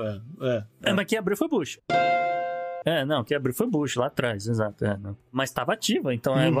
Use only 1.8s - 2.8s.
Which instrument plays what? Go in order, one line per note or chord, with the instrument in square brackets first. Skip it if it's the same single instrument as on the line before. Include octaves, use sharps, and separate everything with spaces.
[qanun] C5 F5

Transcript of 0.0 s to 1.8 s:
É, é, é. mas quem abriu foi Bush.